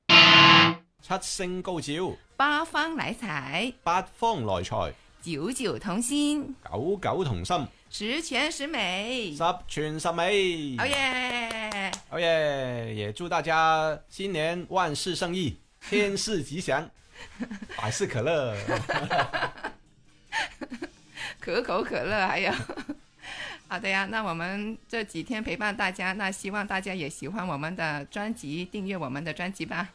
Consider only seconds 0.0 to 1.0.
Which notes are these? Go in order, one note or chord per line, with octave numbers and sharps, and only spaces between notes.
E3 F4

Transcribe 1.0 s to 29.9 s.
七星高照。八方来财，八方来财；九九同心，九九同心；十全十美，十全十美。哦耶，哦耶！也祝大家新年万事胜意，万 事吉祥，百事可乐，可口可乐。还有好的呀，那我们这几天陪伴大家，那希望大家也喜欢我们的专辑，订阅我们的专辑吧。